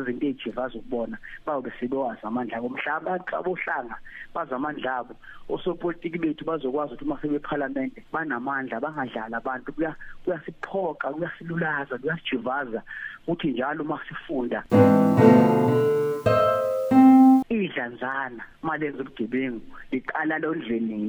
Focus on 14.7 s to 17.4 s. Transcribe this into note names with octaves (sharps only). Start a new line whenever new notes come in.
G#2 E3 C4 D4
B2 D3 F3 A3
D3
C5 D#5 E5
C4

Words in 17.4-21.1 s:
idlanzana malenze ubugebengu liqala londleni